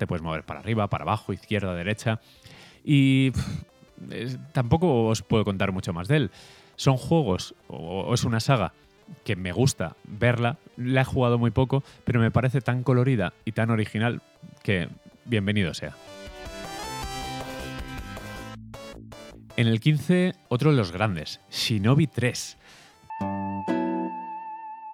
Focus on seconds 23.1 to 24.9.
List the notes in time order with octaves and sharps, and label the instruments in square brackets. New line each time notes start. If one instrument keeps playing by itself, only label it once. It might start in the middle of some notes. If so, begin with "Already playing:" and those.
Already playing: [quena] A5
[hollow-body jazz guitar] G2
F#3 B3 E4